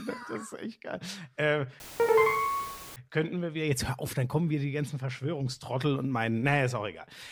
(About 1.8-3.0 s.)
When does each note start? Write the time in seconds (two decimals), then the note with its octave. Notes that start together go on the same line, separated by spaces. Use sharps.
2.00 A#4
2.09 A4
2.17 C6
2.26 C#6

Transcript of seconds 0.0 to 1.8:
ne? Das ist echt geil. Äh,